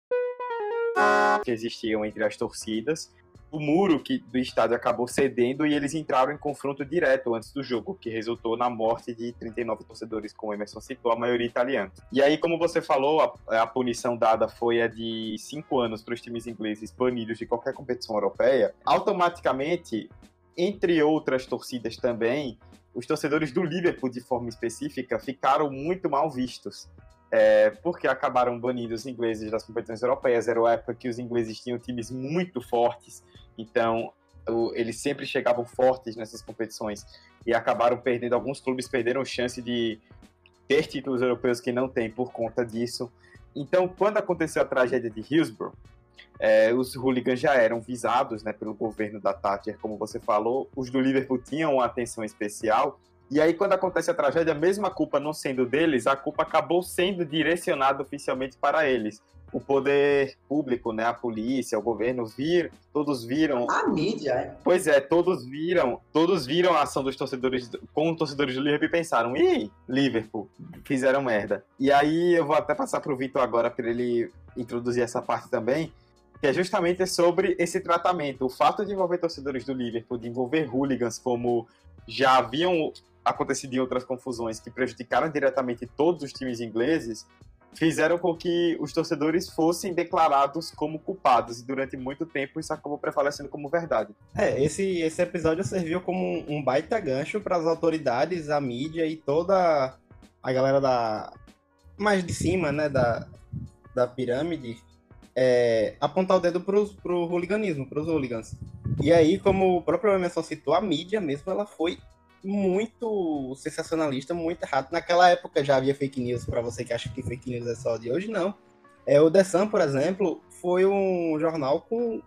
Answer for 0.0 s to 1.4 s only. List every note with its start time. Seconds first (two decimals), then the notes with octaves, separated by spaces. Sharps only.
0.11 B4
0.40 B4
0.50 A#4
0.60 G#4
0.71 A#4
0.96 G#3 C#4 F#4 G#4